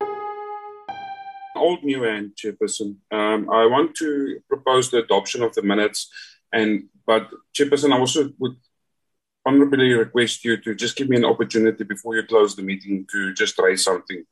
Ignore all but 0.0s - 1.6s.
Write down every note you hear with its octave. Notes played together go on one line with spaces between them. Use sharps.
G#4
G5